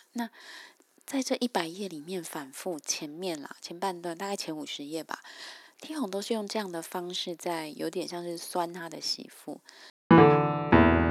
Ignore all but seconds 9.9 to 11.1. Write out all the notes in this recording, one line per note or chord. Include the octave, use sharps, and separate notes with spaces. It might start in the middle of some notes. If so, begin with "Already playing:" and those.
E3
D3
E2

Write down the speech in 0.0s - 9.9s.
那在这一百页里面反复前面啦，前半段大概前五十页吧，T 红都是用这样的方式在有点像是酸他的媳妇。”